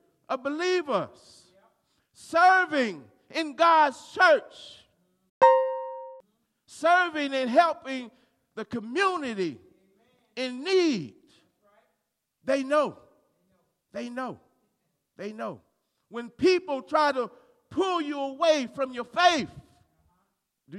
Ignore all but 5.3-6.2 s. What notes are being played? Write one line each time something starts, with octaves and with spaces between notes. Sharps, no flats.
C5 A#5